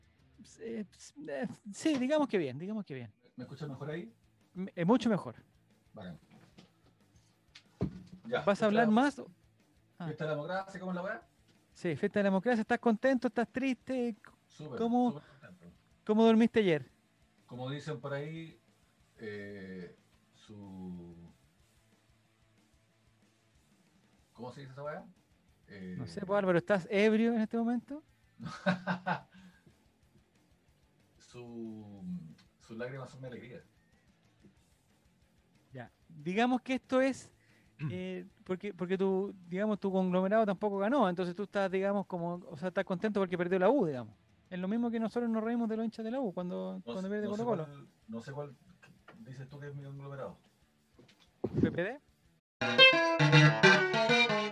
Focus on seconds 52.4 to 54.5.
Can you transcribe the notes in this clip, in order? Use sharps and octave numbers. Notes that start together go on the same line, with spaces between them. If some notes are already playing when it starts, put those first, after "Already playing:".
A#2
C5
E4
D3
D3
A2
F#3
F#4
A3
A#3
G#3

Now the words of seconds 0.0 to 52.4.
Eh, sí, digamos que bien, digamos que bien. ¿Me escuchas mejor ahí? Es mucho mejor. Vale. ¿Vas a hablar más? Ah. ¿Fiesta de la democracia? ¿Cómo es la weá? Sí, fiesta de la democracia. ¿Estás contento? ¿Estás triste? ¿Cómo, ¿Cómo dormiste ayer? Como dicen por ahí, eh, su... ¿Cómo se dice esa weá? no sé, pues, Álvaro, ¿estás ebrio en este momento? su, sus lágrimas son mi alegría. Ya, digamos que esto es eh, porque porque tu digamos tu conglomerado tampoco ganó, entonces tú estás digamos como, o sea, estás contento porque perdió la U, digamos. Es lo mismo que nosotros nos reímos de los hinchas de la U cuando, cuando pierde Colo Colo. no sé cuál dices tú que es mi conglomerado. ¿PPD?